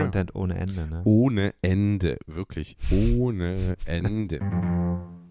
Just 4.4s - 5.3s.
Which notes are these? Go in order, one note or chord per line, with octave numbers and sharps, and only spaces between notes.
G2
F2
F2